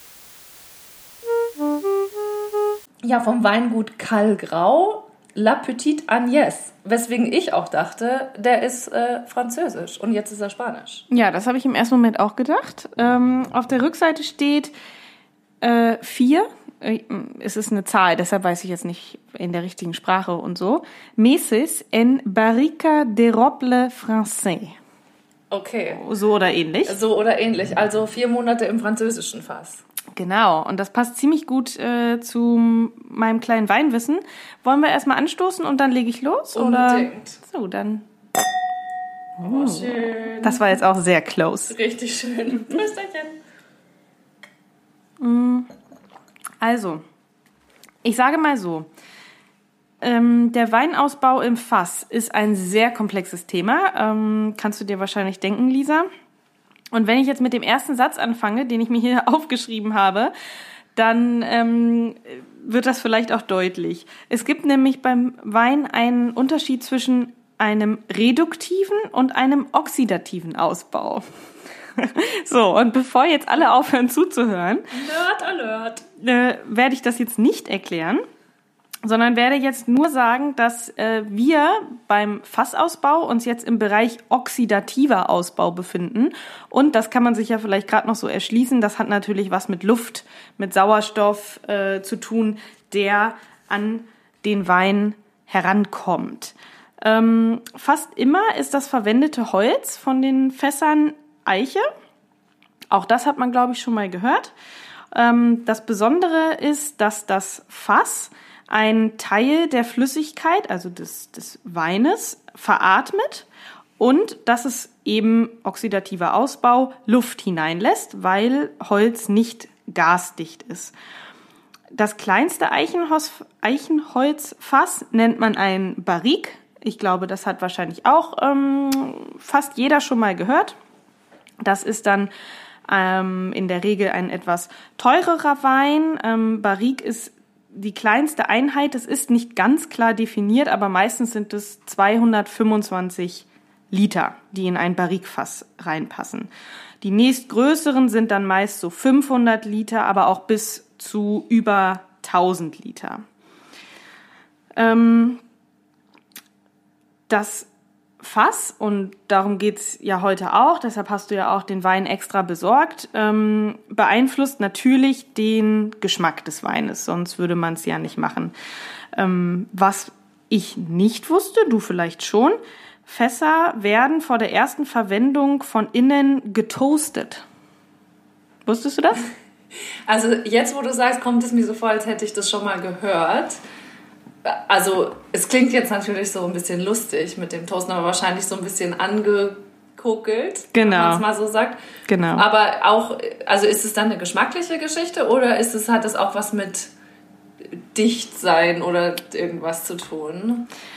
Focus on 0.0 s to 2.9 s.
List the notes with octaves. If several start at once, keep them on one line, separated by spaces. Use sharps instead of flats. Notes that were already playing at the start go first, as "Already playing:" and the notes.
A#4
D4
G4
G#4
G#4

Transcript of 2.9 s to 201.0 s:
ja vom Weingut Calgrau La Petite Agnès. Weswegen ich auch dachte, der ist äh, französisch und jetzt ist er spanisch. Ja, das habe ich im ersten Moment auch gedacht. Ähm, auf der Rückseite steht vier äh, es ist eine Zahl, deshalb weiß ich jetzt nicht in der richtigen Sprache und so. Meses en barrica de roble français. Okay. So oder ähnlich. So oder ähnlich. Also vier Monate im französischen Fass. Genau, und das passt ziemlich gut äh, zu meinem kleinen Weinwissen. Wollen wir erstmal anstoßen und dann lege ich los? Unbedingt. Oder? So, dann. Oh, schön. Das war jetzt auch sehr close. Richtig schön. Prösterchen. Mm. Also, ich sage mal so, ähm, der Weinausbau im Fass ist ein sehr komplexes Thema. Ähm, kannst du dir wahrscheinlich denken, Lisa. Und wenn ich jetzt mit dem ersten Satz anfange, den ich mir hier aufgeschrieben habe, dann ähm, wird das vielleicht auch deutlich. Es gibt nämlich beim Wein einen Unterschied zwischen einem reduktiven und einem oxidativen Ausbau. so, und bevor jetzt alle aufhören zuzuhören, Nerd Alert, äh, werde ich das jetzt nicht erklären, sondern werde jetzt nur sagen, dass äh, wir beim Fassausbau uns jetzt im Bereich oxidativer Ausbau befinden. Und das kann man sich ja vielleicht gerade noch so erschließen. Das hat natürlich was mit Luft, mit Sauerstoff äh, zu tun, der an den Wein herankommt. Ähm, fast immer ist das verwendete Holz von den Fässern Eiche. Auch das hat man, glaube ich, schon mal gehört. Ähm, das Besondere ist, dass das Fass ein Teil der Flüssigkeit, also des, des Weines, veratmet und dass es eben oxidativer Ausbau Luft hineinlässt, weil Holz nicht gasdicht ist. Das kleinste Eichenholz, Eichenholzfass nennt man ein Barrique. Ich glaube, das hat wahrscheinlich auch ähm, fast jeder schon mal gehört. Das ist dann ähm, in der Regel ein etwas teurerer Wein. Ähm, Barrique ist die kleinste Einheit. Es ist nicht ganz klar definiert, aber meistens sind es 225 Liter, die in ein Barrique-Fass reinpassen. Die nächstgrößeren sind dann meist so 500 Liter, aber auch bis zu über 1000 Liter. Ähm, das Fass und darum geht's ja heute auch, deshalb hast du ja auch den Wein extra besorgt, ähm, beeinflusst natürlich den Geschmack des Weines, sonst würde man es ja nicht machen. Ähm, was ich nicht wusste, du vielleicht schon, Fässer werden vor der ersten Verwendung von innen getoastet. Wusstest du das? Also jetzt, wo du sagst, kommt es mir so vor, als hätte ich das schon mal gehört also es klingt jetzt natürlich so ein bisschen lustig mit dem Toasten, aber wahrscheinlich so ein bisschen angekokelt, genau. wenn man es mal so sagt. Genau. Aber auch, also ist es dann eine geschmackliche Geschichte oder ist es, hat es auch was mit Dichtsein oder irgendwas zu tun?